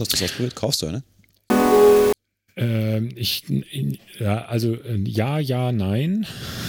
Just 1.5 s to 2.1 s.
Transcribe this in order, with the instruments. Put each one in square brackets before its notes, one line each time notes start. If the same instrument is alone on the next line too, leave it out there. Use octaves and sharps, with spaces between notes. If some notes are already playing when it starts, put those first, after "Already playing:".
Already playing: [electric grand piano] G#3 B3 D4 F#4
[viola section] G#4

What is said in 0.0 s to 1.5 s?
Hast du es ausprobiert? Kaufst du eine?